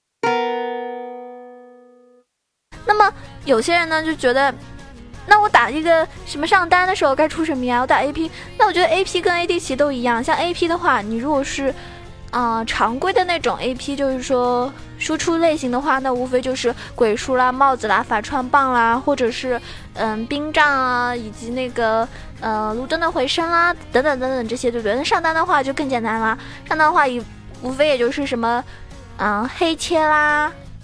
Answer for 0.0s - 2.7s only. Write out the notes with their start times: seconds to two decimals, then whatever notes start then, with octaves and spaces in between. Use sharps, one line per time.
0.23 B3 A#4